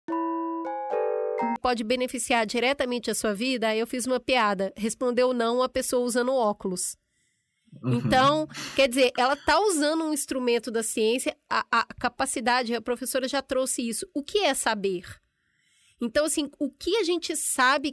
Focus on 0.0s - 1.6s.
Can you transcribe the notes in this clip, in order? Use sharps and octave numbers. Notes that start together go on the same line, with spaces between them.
E4 C#5 B5
C5 G#5
G4 A4 B4 D5 G5
A#3 B3 G5 A#5 C7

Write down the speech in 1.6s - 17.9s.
pode beneficiar diretamente a sua vida? Aí eu fiz uma piada. Respondeu não a pessoa usando óculos. Uhum. Então, quer dizer, ela está usando um instrumento da ciência, a, a capacidade, a professora já trouxe isso. O que é saber? Então, assim, o que a gente sabe